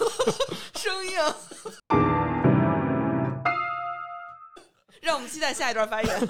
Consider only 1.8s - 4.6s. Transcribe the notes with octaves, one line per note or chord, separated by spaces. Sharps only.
A#1 E2 D#3 G#4 A5 D6
F#2 A2 C3 D#3 E3 G3
F5 D#6 E6 C7